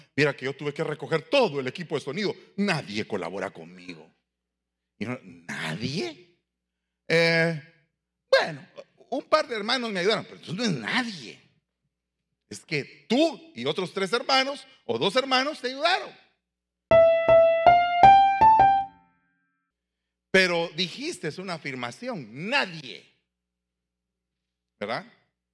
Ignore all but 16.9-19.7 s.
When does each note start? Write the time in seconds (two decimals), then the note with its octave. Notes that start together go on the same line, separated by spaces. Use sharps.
16.91 E5
17.29 E5
17.66 F5
18.03 G5
18.41 A5
18.60 G5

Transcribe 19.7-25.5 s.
Pero dijiste, es una afirmación, nadie. ¿Verdad?